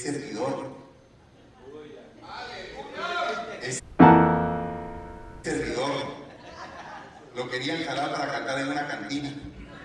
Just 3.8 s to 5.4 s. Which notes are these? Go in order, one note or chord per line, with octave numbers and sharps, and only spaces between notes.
F2 E3 A#3 F#5 A5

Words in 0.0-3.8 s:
servidor. Es